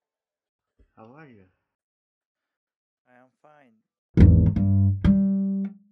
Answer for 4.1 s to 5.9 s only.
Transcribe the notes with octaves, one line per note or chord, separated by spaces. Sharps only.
G#1 E2
G2
G3